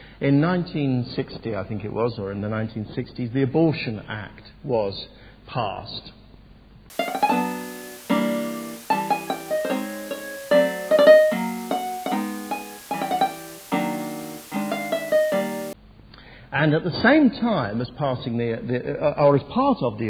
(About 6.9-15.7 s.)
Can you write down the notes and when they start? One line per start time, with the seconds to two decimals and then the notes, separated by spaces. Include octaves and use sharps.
6.99 F5
7.08 F#5
7.15 G5
7.22 G#5
7.29 F#3 B3 D4 A5
8.10 E3 G3 A#3 D4
8.90 E3 G3 A5
9.10 G#5
9.30 G5
9.51 D#5
9.65 C5
9.70 G#3 C4 D#4 C#5
10.11 C#5
10.51 F#3 A3 C4 D5
10.91 D#5
10.99 D5
11.07 D#5
11.31 F#3 A#3
11.71 F#5
12.06 F#5
12.11 G#3 B3 D#4 G5
12.51 G#5
12.91 E3 G3 G#5
13.01 G5
13.11 F#5
13.21 G5
13.72 D#3 F#3 A#3 D4
14.52 D#3 G#3 D4
14.71 F5
14.92 E5
15.12 D#5
15.32 D#3 G3 A#3 D5